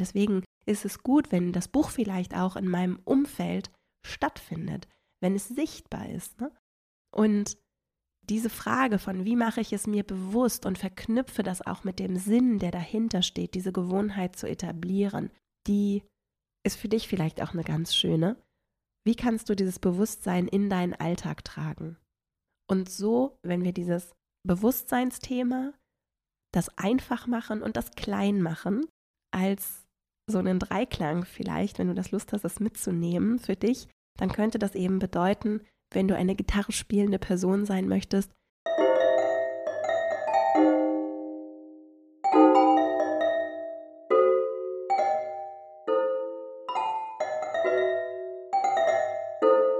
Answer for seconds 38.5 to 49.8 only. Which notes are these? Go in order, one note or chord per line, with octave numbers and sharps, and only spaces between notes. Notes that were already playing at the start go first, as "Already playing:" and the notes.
E5
E4 G4 C5 D#5
D#5
E5
F#5
E5
D#5
F#5
E5
D#5 F#5
A5
E5 G5
D#4 G4 C5 D#5 F#5
G5
D#4 F#4 A4 C5 F#5 A5
G5 B5
E5
D#5
E5
F#4 A4 C5
G5
D#5 F#5
E4 A4 C5
B5
F#5 A5
D#5 F#5
F#5
E5
F#4 B4 D#5
E5
G5
F#5
E5
D#5 F#5
E4 A4 C5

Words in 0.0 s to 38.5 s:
Deswegen ist es gut, wenn das Buch vielleicht auch in meinem Umfeld stattfindet, wenn es sichtbar ist. Ne? Und diese Frage von, wie mache ich es mir bewusst und verknüpfe das auch mit dem Sinn, der dahinter steht, diese Gewohnheit zu etablieren, die ist für dich vielleicht auch eine ganz schöne. Wie kannst du dieses Bewusstsein in deinen Alltag tragen? Und so, wenn wir dieses Bewusstseinsthema, das Einfachmachen und das Kleinmachen als so einen Dreiklang vielleicht, wenn du das Lust hast, das mitzunehmen für dich, dann könnte das eben bedeuten, wenn du eine Gitarre spielende Person sein möchtest,